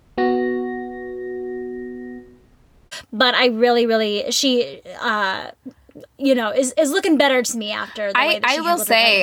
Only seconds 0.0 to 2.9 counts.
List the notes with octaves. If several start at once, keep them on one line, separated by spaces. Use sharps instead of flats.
B3 F#4 A#6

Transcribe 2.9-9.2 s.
but I really really she uh you know is is looking better to me after the way I, I will say,